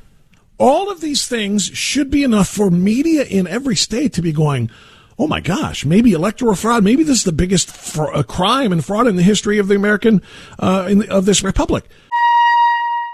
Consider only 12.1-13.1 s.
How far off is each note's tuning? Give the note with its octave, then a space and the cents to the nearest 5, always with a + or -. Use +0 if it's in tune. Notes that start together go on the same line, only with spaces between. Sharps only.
A#5 +30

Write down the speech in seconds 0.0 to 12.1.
All of these things should be enough for media in every state to be going oh my gosh, maybe electoral fraud, maybe this is the biggest uh, crime and fraud in the history of the American, uh, the, of this republic.